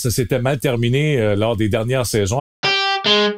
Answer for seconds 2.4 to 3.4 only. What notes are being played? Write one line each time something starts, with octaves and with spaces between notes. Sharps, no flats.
G4
G#3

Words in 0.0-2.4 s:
ça s'était mal terminé euh, lors des dernières saisons,